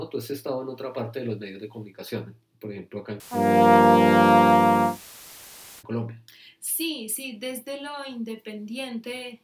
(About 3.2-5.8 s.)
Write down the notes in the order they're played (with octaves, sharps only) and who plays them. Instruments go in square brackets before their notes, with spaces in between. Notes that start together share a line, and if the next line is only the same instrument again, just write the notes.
[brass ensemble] G2 F3 A#3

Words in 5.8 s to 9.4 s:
Colombia. Sí, sí, desde lo independiente.